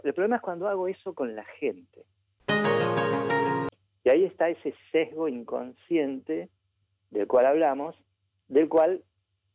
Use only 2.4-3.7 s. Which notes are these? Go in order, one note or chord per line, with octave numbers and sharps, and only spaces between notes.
G#3 D#5
A#2 C#5
F3
C#3 C#5
C#3
C#3 A#4
F3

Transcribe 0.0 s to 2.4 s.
El problema es cuando hago eso con la gente.